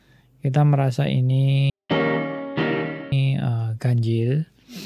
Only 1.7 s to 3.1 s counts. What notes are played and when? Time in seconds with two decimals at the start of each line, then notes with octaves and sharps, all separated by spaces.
1.91 D#3 G3 A#3 C#4 D#4
2.57 D#3 G3 A#3 D#4